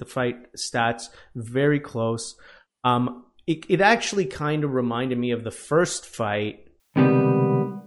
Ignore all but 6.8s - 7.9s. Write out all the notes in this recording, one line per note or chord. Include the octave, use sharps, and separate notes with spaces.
C#2 C3 D#3 G3 B3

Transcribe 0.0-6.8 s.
fight stats, very close. Um, it, it actually kind of reminded me of the first fight.